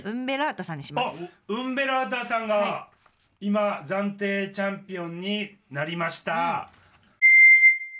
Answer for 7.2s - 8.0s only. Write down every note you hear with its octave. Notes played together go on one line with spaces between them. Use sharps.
C7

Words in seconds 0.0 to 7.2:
ウンベラータさんにしあます。ウンベラータさんが、は今暫定チャンピオンになりました、